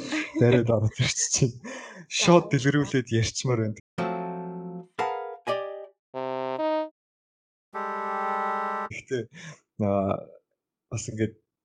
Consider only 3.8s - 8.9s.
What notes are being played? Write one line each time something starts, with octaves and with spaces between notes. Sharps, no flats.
F3 F#3 A3 C4
G#4 A#4 B4 F5 F#5 A5
G4 D5 D#5 G#5
C3
D#4
G3 G#3 G4 A4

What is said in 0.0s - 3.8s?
дайраад ороод ирчихсэн. Шууд дэлгэрүүлээд ярьчмаар байна.